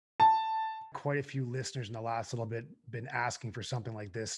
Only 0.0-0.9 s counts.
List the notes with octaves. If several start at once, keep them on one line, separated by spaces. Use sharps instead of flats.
A5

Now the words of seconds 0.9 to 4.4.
quite a few listeners in the last little bit been asking for something like this